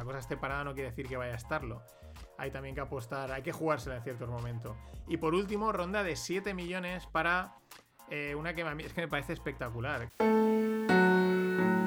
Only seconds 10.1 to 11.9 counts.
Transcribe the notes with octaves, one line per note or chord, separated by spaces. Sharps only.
A3 A4
F#3 F#4
A2 F#3